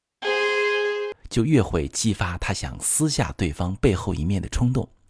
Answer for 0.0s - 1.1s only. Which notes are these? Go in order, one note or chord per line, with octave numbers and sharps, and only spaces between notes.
G#4 C5